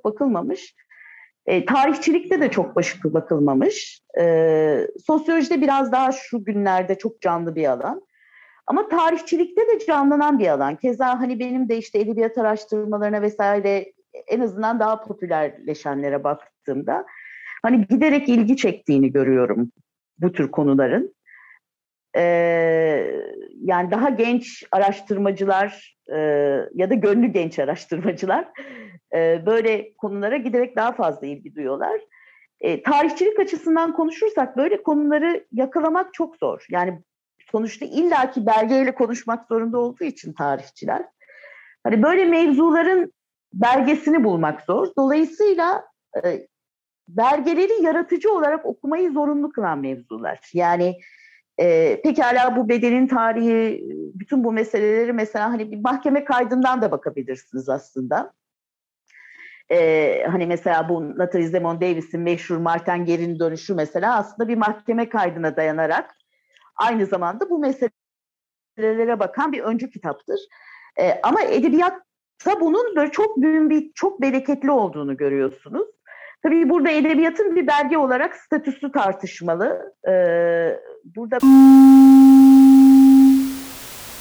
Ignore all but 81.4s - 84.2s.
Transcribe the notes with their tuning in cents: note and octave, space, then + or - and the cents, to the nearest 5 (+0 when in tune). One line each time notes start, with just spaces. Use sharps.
C4 +45